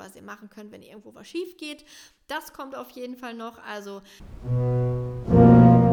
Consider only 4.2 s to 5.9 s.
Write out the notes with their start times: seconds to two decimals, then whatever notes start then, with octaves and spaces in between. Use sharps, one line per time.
4.43 B2
5.28 F1 C2 F2 B2 F3 A#3